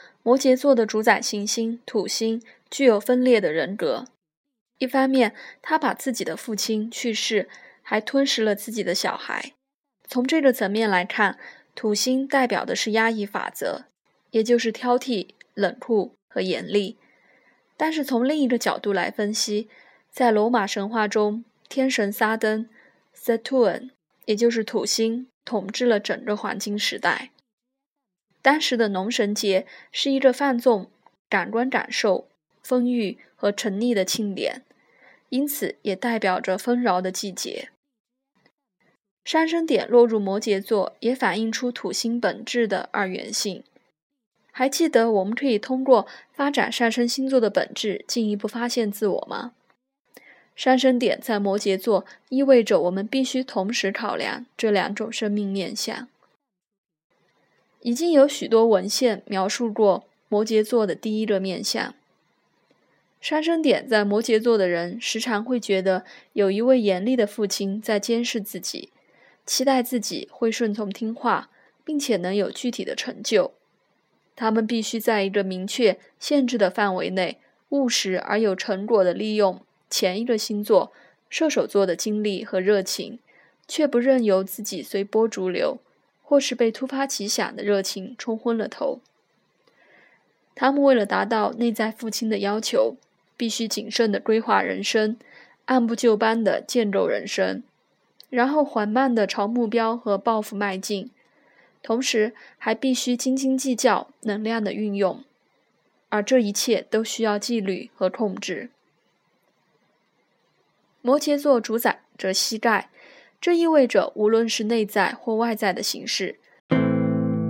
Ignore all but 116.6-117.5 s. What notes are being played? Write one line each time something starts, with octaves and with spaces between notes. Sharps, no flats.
A2 E3 C4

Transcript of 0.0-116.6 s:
摩羯座的主宰行星土星具有分裂的人格。一方面，他把自己的父亲去世，还吞食了自己的小孩。从这个层面来看，土星代表的是压抑法则，也就是挑剔、冷酷和严厉。但是从另一个角度来分析，在罗马神话中，天神撒登 （Saturn） 也就是土星，统治了整个黄金时代。当时的农神节是一个放纵感官感受。丰裕和沉溺的庆典，因此也代表着丰饶的季节。上升点落入摩羯座，也反映出土星本质的二元性。还记得我们可以通过发展上升星座的本质，进一步发现自我吗？上升点在摩羯座，意味着我们必须同时考量这两种生命面相。已经有许多文献描述过摩羯座的第一个面相。上升点在摩羯座的人，时常会觉得有一位严厉的父亲在监视自己，期待自己会顺从听话，并且能有具体的成就。他们必须在一个明确限制的范围内，务实而有成果地利用前一个星座射手座的精力和热情，却不任由自己随波逐流，或是被突发奇想的热情冲昏了头。他们为了达到内在父亲的要求。必须谨慎地规划人生，按部就班地建构人生，然后缓慢地朝目标和抱负迈进。同时，还必须斤斤计较能量的运用，而这一切都需要纪律和控制。摩羯座主宰着膝盖，这意味着无论是内在或外在的形式，